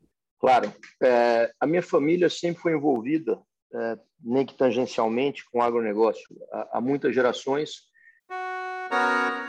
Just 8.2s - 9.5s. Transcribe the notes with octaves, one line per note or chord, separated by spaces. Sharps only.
F#4
B3 C#4 F#4 A#4 C#5 A#5